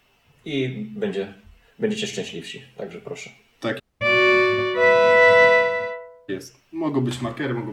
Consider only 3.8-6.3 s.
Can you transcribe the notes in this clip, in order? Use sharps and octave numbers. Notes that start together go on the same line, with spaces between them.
F#4 D5
B4 E5